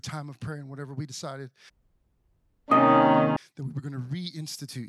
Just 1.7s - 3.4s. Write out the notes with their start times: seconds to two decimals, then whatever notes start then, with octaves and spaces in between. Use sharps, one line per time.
2.71 D#2 C3 D#3 C#4 D#5